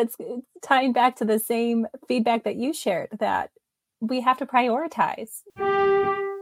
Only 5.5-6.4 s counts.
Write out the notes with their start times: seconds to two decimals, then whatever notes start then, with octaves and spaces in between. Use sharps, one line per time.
5.60 G4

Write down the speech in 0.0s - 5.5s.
it's, it's tying back to the same feedback that you shared that we have to prioritize